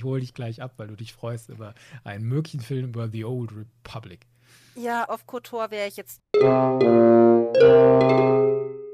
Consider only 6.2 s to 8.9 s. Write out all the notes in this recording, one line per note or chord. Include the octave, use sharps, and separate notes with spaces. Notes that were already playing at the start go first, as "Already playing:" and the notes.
G#4
C3 G4
A#2 G4
C5
C3 A#4
G4
G#4
G4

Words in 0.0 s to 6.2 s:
hole dich gleich ab, weil du dich freust über einen möglichen Film über The Old Republic. Ja, auf Kotor wäre ich jetzt